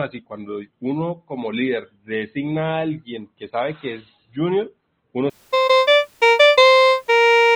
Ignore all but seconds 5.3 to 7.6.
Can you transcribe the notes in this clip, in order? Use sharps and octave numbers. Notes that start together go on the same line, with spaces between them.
C5
C5
D5
A#4
D5
C5
A#4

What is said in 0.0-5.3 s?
así, cuando uno como líder designa a alguien que sabe que es junior, uno